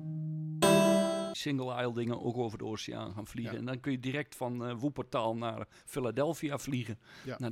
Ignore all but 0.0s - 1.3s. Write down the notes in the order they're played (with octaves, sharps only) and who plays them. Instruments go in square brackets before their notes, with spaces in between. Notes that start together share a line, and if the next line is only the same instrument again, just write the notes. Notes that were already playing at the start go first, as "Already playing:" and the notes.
Already playing: [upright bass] D#3
[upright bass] G3 [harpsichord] E4